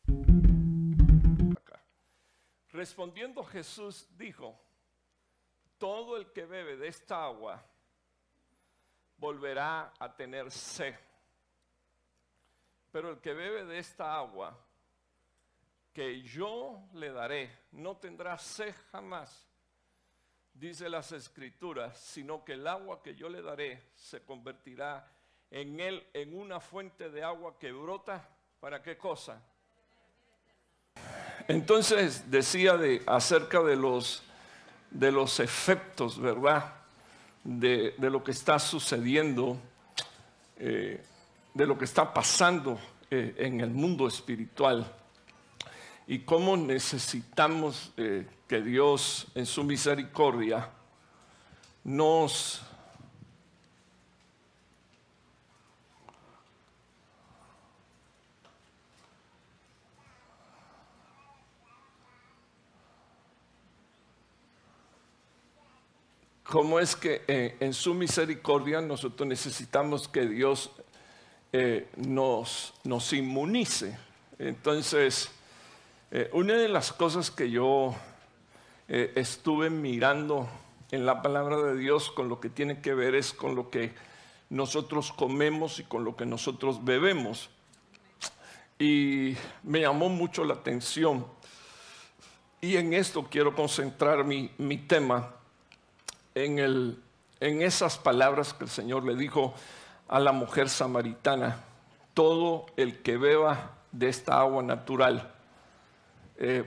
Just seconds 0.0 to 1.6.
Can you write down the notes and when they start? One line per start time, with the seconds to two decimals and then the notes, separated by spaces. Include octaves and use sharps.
0.08 C#3
0.28 F3
0.44 D#3
0.49 E3
0.99 D3
1.09 D#3
1.24 E3
1.39 F3